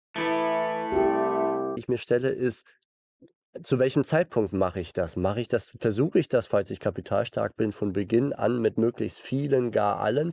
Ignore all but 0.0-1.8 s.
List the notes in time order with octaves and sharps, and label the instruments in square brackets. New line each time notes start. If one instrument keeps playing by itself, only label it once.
[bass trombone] E3 [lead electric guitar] A3 E4
[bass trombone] C2 [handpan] G4